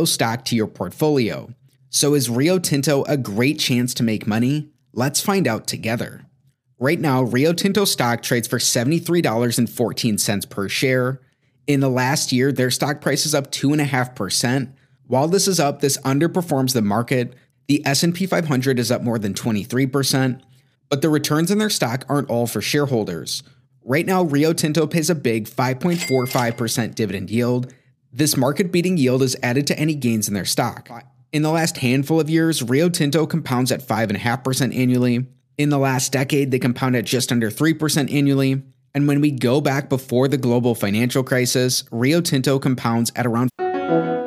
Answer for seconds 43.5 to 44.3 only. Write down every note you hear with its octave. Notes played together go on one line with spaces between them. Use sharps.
F#4
C#4
E3 B3
B3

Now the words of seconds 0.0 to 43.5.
stock to your portfolio. So, is Rio Tinto a great chance to make money? Let's find out together. Right now, Rio Tinto stock trades for $73.14 per share. In the last year, their stock price is up 2.5%. While this is up, this underperforms the market. The S&P 500 is up more than 23%, but the returns in their stock aren't all for shareholders. Right now, Rio Tinto pays a big 5.45% dividend yield. This market beating yield is added to any gains in their stock. In the last handful of years, Rio Tinto compounds at 5.5% annually. In the last decade, they compound at just under 3% annually. And when we go back before the global financial crisis, Rio Tinto compounds at around